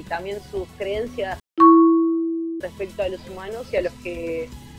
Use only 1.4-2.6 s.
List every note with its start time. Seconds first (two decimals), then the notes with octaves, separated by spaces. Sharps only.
1.58 E4 C#6